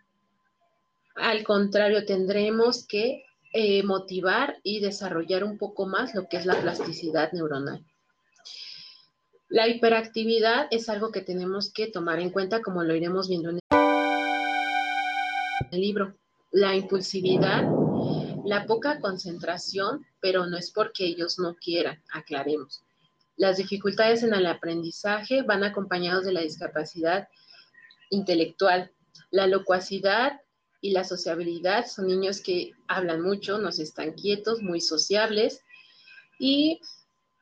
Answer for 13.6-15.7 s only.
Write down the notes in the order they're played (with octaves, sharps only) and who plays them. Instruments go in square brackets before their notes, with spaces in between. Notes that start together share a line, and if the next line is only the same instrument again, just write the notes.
[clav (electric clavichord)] D4 B4 [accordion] F#5 G5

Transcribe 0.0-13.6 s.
Al contrario, tendremos que eh, motivar y desarrollar un poco más lo que es la plasticidad neuronal. La hiperactividad es algo que tenemos que tomar en cuenta, como lo iremos viendo en